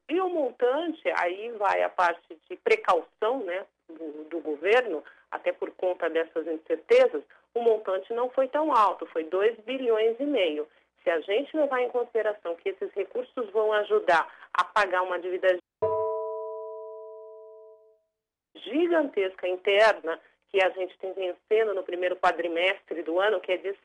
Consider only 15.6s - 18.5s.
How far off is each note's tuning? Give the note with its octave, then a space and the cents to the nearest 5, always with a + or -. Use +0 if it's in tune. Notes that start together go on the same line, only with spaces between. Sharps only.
A4 +0 E5 -45 B5 +0